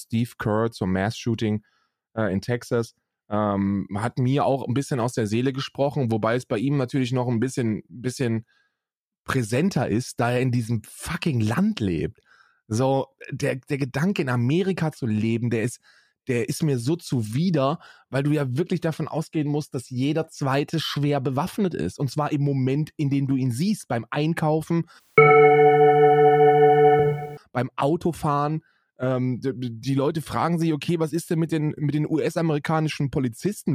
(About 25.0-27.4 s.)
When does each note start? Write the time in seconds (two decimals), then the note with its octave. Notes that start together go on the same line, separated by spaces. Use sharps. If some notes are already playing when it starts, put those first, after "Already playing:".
25.18 D3 A4 F#5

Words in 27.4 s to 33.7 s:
beim Autofahren, ähm, die Leute fragen sich, okay, was ist denn mit den, mit den US-amerikanischen Polizisten